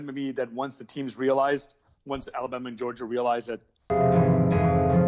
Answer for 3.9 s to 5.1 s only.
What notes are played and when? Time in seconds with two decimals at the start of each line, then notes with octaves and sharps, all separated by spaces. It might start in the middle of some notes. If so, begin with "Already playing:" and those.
Already playing: E1 E2 C3 F3 G#4 C5
4.12 G#1 G#2 E3
4.51 F1 F2 E3 G#4
4.90 C#3 F3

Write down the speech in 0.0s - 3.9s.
Maybe that once the teams realized, once Alabama and Georgia realized that